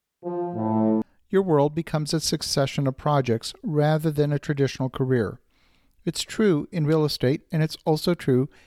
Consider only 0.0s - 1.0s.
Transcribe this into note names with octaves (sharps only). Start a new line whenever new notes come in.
F3
A2